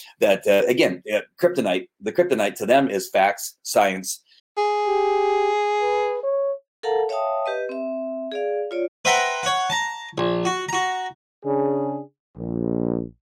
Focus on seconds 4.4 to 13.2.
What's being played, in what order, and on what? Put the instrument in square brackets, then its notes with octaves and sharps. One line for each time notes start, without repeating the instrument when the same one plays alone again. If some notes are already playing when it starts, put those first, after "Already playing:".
[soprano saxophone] G#4
[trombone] G4
B4
C#5
[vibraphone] A4 A#4 F5 F#5 A5 A#5
C#5 E5 F5 G5 A5 D#6
G4 B4 D#5
C4 E5
G#4 D5 F5
F4 C#5 D5
[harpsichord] B4 C5 E5 F#5 G5 A#5
C#5 F#5
A5 A#5
A#1
F#4
F#4 A#5
[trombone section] C#3 D4 G#4
A#1